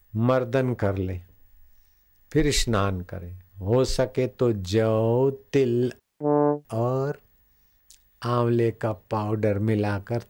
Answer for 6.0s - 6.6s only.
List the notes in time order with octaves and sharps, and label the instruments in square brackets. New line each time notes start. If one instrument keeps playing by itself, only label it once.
[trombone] D3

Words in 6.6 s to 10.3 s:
और आंवले का पाउडर मिलाकर,